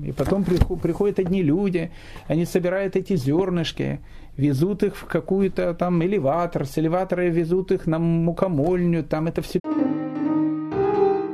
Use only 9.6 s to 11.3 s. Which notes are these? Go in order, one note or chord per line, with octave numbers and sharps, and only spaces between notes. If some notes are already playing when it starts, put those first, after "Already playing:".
D#4
D4
D#3 C4
D4
D#3 D#4
C2 G4
G#4
G4